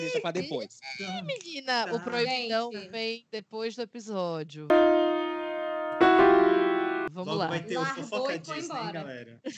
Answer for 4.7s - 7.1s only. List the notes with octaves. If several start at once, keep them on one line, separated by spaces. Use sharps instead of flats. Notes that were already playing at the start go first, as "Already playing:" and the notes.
Already playing: D#4 F4
E4 F#4
F4 G4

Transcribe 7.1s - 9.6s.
Vamos Logo lá. vai ter o Fofoca Disney, galera.